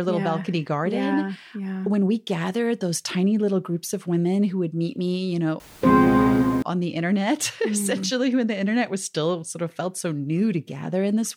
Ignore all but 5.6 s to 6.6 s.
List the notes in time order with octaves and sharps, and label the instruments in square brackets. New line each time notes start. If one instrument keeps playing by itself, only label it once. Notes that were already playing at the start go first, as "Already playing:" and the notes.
[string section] C#2 B2 G#3 [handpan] F3 C4 C5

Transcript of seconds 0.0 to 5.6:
little Yeah. balcony garden. Yeah, yeah. When we gathered those tiny little groups of women who would meet me, you know,